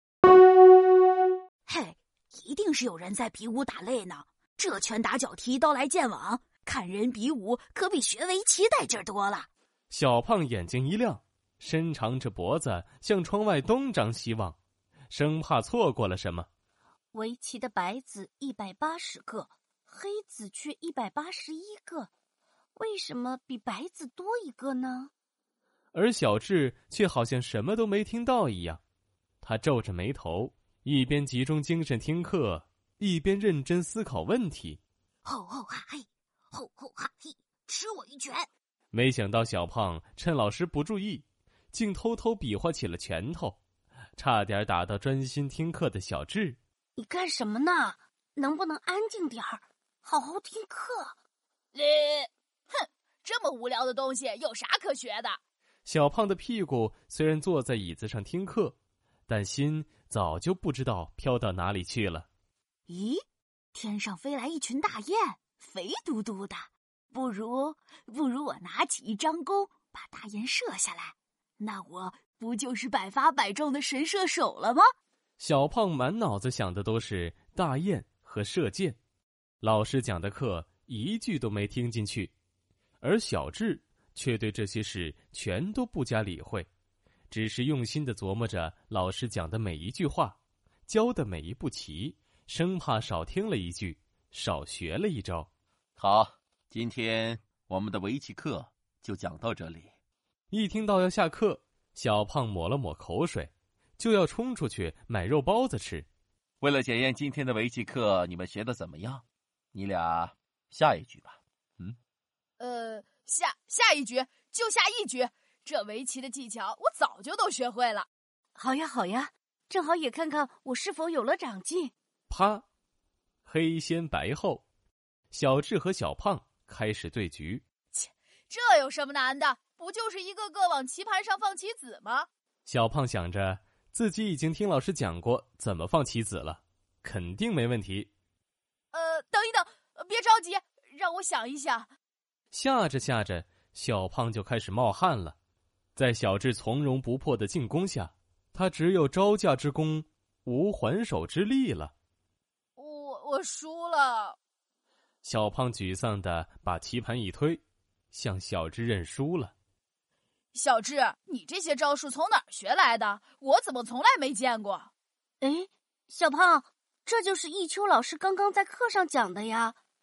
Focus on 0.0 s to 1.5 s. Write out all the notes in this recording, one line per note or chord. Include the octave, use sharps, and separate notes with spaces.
F#4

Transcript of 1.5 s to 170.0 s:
嘿，一定是有人在比武打擂呢。这拳打脚踢，刀来剑往，看人比武可比学围棋带劲儿多了。小胖眼睛一亮。伸长着脖子向窗外东张西望，生怕错过了什么。围棋的白子一百八十个，黑子却一百八十一个，为什么比白子多一个呢？而小智却好像什么都没听到一样，他皱着眉头，一边集中精神听课，一边认真思考问题。吼吼哈嘿，吼吼哈嘿，吃我一拳！没想到小胖趁老师不注意。竟偷偷比划起了拳头，差点打到专心听课的小智。你干什么呢？能不能安静点儿，好好听课？你，哼，这么无聊的东西有啥可学的？小胖的屁股虽然坐在椅子上听课，但心早就不知道飘到哪里去了。咦，天上飞来一群大雁，肥嘟嘟的。不如，不如我拿起一张弓，把大雁射下来。那我不就是百发百中的神射手了吗？小胖满脑子想的都是大雁和射箭，老师讲的课一句都没听进去，而小智却对这些事全都不加理会，只是用心的琢磨着老师讲的每一句话，教的每一步棋，生怕少听了一句，少学了一招。好，今天我们的围棋课就讲到这里。一听到要下课，小胖抹了抹口水，就要冲出去买肉包子吃。为了检验今天的围棋课你们学的怎么样，你俩下一局吧。嗯，呃，下下一局就下一局。这围棋的技巧我早就都学会了。好呀好呀，正好也看看我是否有了长进。啪，黑先白后，小智和小胖开始对局。切，这有什么难的？不就是一个个往棋盘上放棋子吗？小胖想着自己已经听老师讲过怎么放棋子了，肯定没问题。呃，等一等，别着急，让我想一想。下着下着，小胖就开始冒汗了。在小智从容不迫的进攻下，他只有招架之功，无还手之力了。我我输了。小胖沮丧的把棋盘一推，向小智认输了。小智，你这些招数从哪儿学来的？我怎么从来没见过？哎，小胖，这就是弈秋老师刚刚在课上讲的呀。